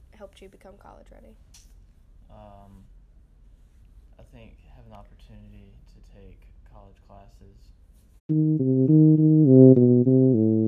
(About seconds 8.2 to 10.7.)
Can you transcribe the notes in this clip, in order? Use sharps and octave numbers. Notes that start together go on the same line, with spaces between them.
D#3
C3
D#3
D#3
C3
B2
C3
A2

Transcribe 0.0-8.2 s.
helped you become college ready? Um, I think having the opportunity to take college classes,